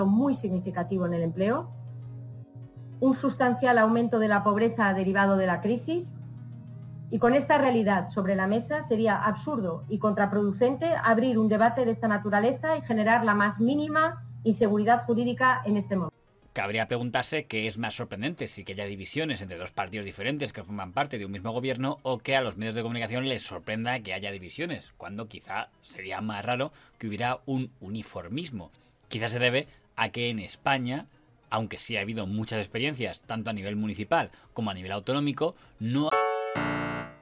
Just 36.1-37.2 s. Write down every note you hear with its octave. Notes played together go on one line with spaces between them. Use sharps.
A4 C#5 F#5 C#6 E6
A#1 D3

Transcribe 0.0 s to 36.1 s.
muy significativo en el empleo, un sustancial aumento de la pobreza derivado de la crisis, y con esta realidad sobre la mesa sería absurdo y contraproducente abrir un debate de esta naturaleza y generar la más mínima inseguridad jurídica en este momento. Cabría preguntarse qué es más sorprendente, si que haya divisiones entre dos partidos diferentes que forman parte de un mismo gobierno o que a los medios de comunicación les sorprenda que haya divisiones, cuando quizá sería más raro que hubiera un uniformismo. Quizá se debe a que en España aunque sí ha habido muchas experiencias, tanto a nivel municipal como a nivel autonómico, no